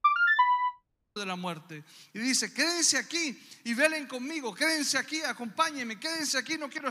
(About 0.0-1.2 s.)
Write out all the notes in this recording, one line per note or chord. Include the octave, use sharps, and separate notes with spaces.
D6
F6
A6
B5